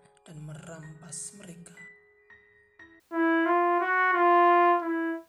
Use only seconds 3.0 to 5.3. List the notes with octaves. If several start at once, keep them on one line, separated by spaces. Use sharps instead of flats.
E4
F4
F#4
F4
E4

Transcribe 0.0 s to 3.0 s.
dan merampas mereka.